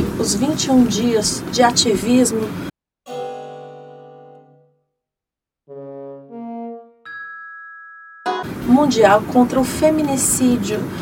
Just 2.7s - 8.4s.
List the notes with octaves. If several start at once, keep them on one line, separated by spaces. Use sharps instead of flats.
D3 G3 G#3 B3 C4 C#5
C#3
A#3
E6 G#6
F#4 G#4 B5 C6